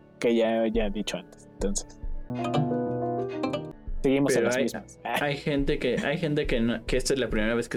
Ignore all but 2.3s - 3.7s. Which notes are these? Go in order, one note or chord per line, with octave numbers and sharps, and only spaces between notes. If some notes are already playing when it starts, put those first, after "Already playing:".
Already playing: B2
F4
D#4
B2 D3 D4
B3
B2
F4
G4
D#4
D#3 C4
D4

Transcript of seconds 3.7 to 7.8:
seguimos Pero en las hay- mismas. Ah, Hay gente que, hay gente que, no- que esta es la primera vez que